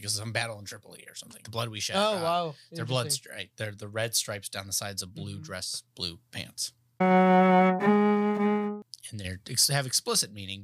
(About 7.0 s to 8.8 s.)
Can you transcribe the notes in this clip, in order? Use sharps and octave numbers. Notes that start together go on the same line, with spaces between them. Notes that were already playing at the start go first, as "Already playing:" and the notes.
Already playing: F#3
G#3
G#3